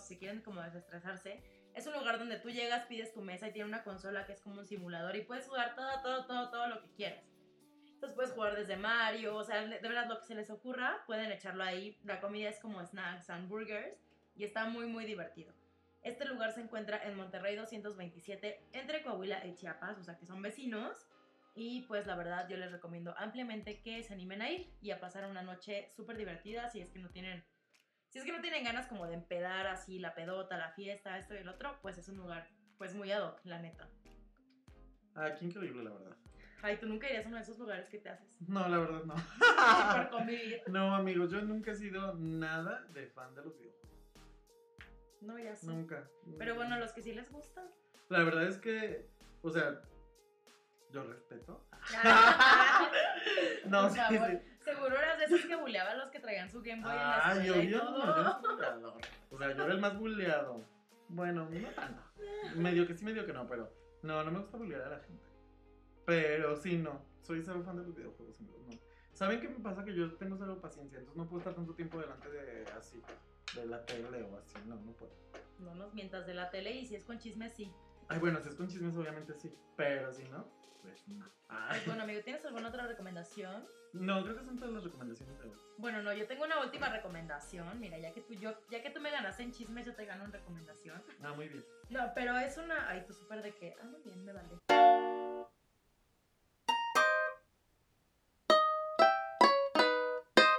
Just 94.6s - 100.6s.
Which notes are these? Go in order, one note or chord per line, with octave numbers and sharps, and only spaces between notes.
A#3 D4 F#4 A#4 D5 F5
A#5
C5 D#5 D6
D#5
E5 G5
C#5 B5
D#4 B4
C5 D#5